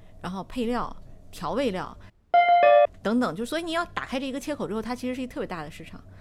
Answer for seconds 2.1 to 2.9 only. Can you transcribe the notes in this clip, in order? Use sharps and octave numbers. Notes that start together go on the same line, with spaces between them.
F5
F5
D5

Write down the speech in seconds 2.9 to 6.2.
等等。就所以你要打开这一个切口之后，它其实是一个特别大的市场。